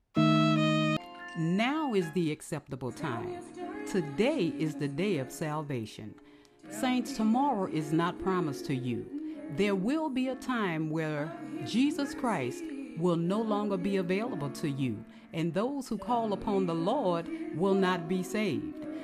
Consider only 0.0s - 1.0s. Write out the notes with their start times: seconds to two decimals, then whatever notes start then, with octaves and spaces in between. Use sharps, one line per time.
0.16 D#3 A3 D#4 E5
0.58 D#5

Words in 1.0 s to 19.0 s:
now is the acceptable time. Today is the day of salvation. Saints, tomorrow is not promised to you. There will be a time where Jesus Christ will no longer be available to you, and those who call upon the Lord will not be saved.